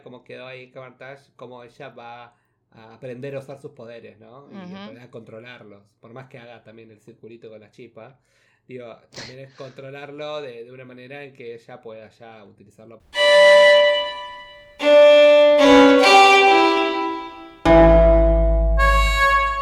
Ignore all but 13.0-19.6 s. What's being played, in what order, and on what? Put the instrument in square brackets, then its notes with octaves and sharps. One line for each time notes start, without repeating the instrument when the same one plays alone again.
[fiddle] D5 B5
[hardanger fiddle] D4
C#4 B4
G4 G5
E4
[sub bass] G#1 [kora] E3
[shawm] C#5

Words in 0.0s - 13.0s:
como quedó ahí Camartage, como ella va a aprender a usar sus poderes, ¿no? Y Ujú. aprender a controlarlos. Por más que haga también el circulito con la chipa. Digo, también es controlarlo de, de una manera en que ella pueda ya utilizarlo